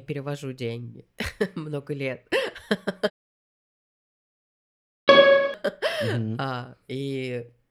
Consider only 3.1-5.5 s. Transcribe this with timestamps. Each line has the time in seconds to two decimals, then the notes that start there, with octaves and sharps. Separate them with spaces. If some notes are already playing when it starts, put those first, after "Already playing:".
5.09 C#5